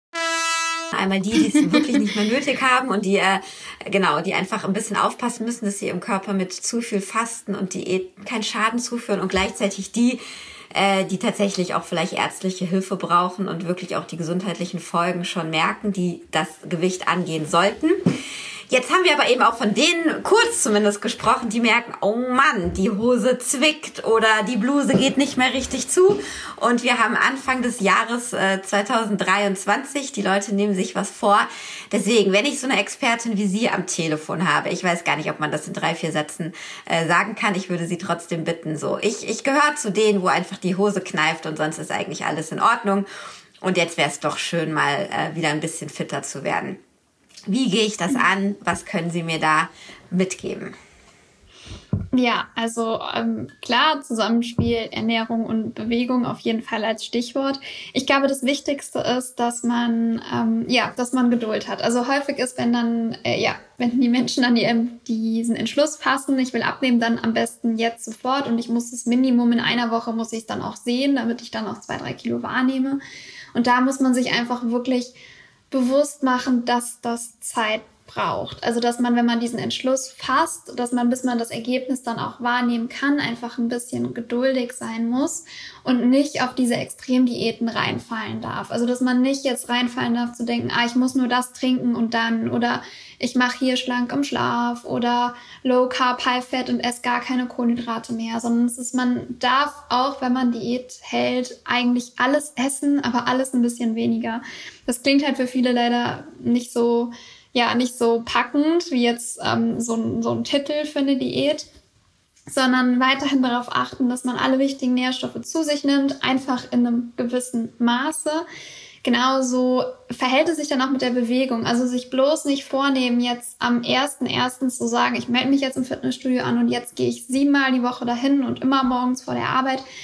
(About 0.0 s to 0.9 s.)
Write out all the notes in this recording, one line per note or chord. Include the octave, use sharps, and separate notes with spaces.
E4